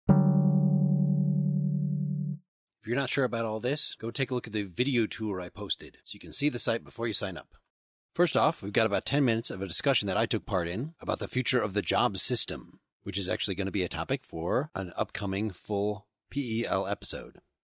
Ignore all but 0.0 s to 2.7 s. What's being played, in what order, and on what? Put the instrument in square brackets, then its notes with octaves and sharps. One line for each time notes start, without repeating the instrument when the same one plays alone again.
[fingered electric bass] D3 F#3 G3